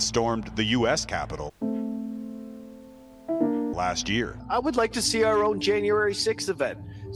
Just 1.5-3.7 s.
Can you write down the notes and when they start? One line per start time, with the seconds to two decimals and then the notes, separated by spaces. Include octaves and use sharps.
1.61 A3 C4
3.28 E4
3.40 A#3 D4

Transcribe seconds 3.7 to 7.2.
last year. I would like to see our own January 6th event.